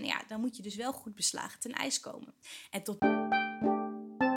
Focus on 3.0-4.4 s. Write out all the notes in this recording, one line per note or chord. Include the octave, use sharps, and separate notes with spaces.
A3 D4 G4 G5
G5
A3 D4 G4
C4 A5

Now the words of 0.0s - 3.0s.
Ja, dan moet je dus wel goed beslagen ten ijs komen. En tot